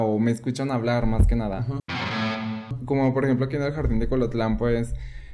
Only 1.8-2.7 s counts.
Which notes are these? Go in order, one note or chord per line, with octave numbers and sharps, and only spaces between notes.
F2
B2
F#2
G#2
A2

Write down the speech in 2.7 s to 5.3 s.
Como por ejemplo aquí en el jardín de Colotlán, pues,